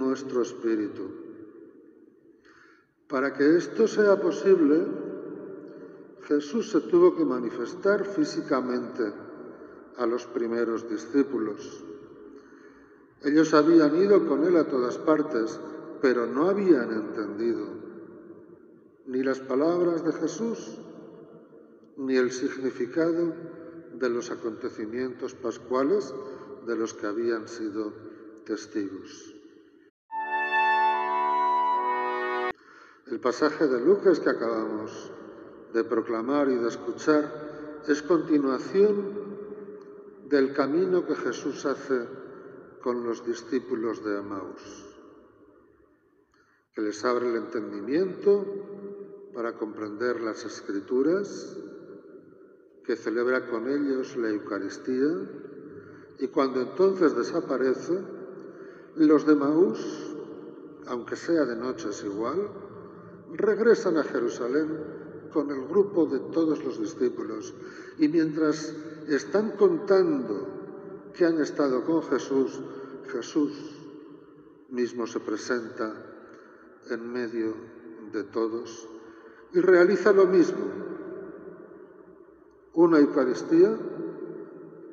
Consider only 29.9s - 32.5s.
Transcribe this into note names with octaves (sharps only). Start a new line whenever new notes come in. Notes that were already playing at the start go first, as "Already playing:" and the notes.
A3 D4 F#4 A5
B5
G#3 B3 D#4 F#4
C6